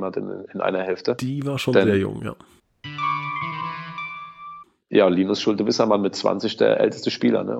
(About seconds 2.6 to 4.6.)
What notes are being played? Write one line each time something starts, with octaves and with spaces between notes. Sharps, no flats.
D3 B5
D6
C#6
D6
C6
E3 C#6
D#3
E3
D6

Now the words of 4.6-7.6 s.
Ja, Linus Schulte-Wissermann mit 20 der älteste Spieler, ne?